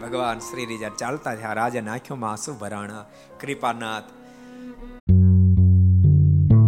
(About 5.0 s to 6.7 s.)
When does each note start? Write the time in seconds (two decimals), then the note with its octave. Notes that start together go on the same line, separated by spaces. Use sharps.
5.09 F#2
5.57 F#2
6.04 D3
6.50 A2 A3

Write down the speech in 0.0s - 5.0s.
ભગવાન શ્રી રીજા ચાલતા થયા, રાજાના આંખોમાં આંસુ ભરાણા, કૃપાનાથ,